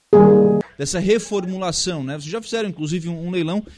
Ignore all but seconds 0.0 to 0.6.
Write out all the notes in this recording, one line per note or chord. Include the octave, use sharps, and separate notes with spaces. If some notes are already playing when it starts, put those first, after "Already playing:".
D#3 G3 A#3 G#4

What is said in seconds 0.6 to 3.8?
dessa reformulação. Né? Vocês já fizeram inclusive um, um, leilão